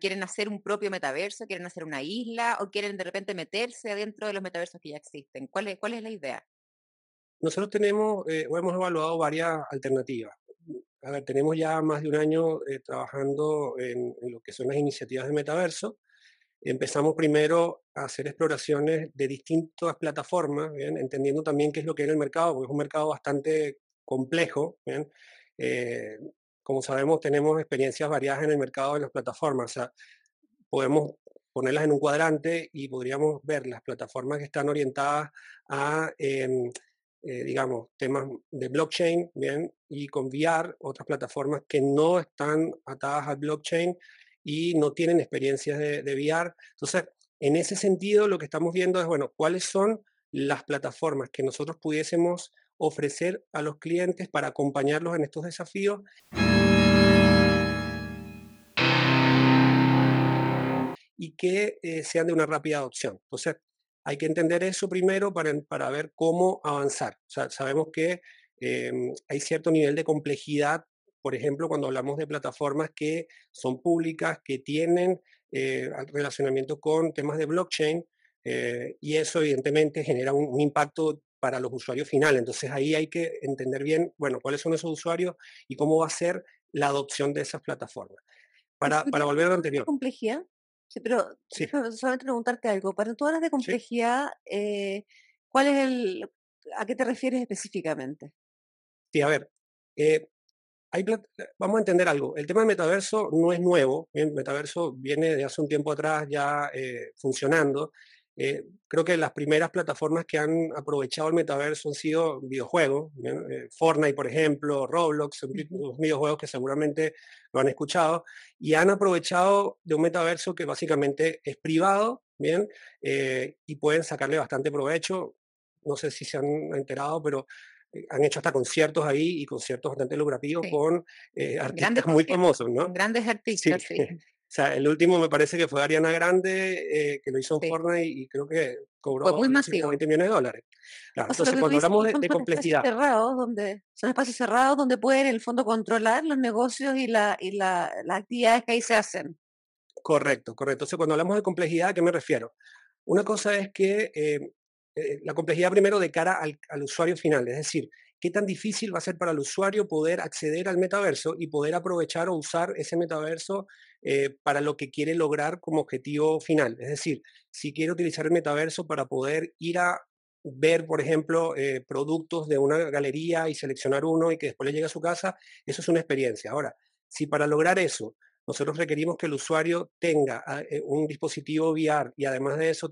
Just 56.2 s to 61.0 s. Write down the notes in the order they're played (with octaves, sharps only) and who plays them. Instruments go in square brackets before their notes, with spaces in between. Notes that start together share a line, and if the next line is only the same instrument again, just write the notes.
[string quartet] D#2 A2 G3 A#3 G#5 E6
[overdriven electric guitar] C3 E3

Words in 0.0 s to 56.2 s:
¿Quieren hacer un propio metaverso? ¿Quieren hacer una isla? ¿O quieren de repente meterse adentro de los metaversos que ya existen? ¿Cuál es, cuál es la idea? Nosotros tenemos, eh, o hemos evaluado varias alternativas. A ver, tenemos ya más de un año eh, trabajando en, lo que son las iniciativas de metaverso. Empezamos primero a hacer exploraciones de distintas plataformas, entendiendo también qué es lo que en el mercado, porque es un mercado bastante complejo. ¿bien? Eh, como sabemos, tenemos experiencias variadas en el mercado de las plataformas. O sea, podemos ponerlas en un cuadrante y podríamos ver las plataformas que están orientadas a, em, eh, digamos, temas de blockchain, ¿bien? Y con VR, otras plataformas que no están atadas al blockchain y no tienen experiencias de, de VR. Entonces, en ese sentido, lo que estamos viendo es, bueno, cuáles son las plataformas que nosotros pudiésemos ofrecer a los clientes para acompañarlos en estos desafíos